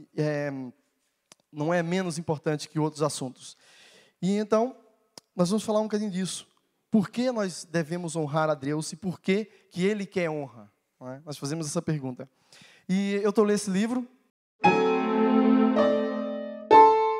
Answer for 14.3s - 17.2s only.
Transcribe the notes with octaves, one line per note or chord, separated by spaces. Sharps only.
F#3 A3 C4 G#5 D#7
D5 D#5
A4 A5 C6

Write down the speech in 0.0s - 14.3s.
é, não é menos importante que outros assuntos. E então nós vamos falar um bocadinho disso. Por que nós devemos honrar a Deus e por que que Ele quer honra? É? Nós fazemos essa pergunta. E eu estou lendo esse livro,